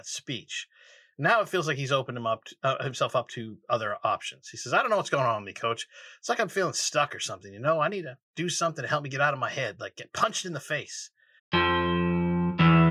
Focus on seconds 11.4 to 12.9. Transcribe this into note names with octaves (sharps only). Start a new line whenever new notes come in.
F2 F3
E2 E3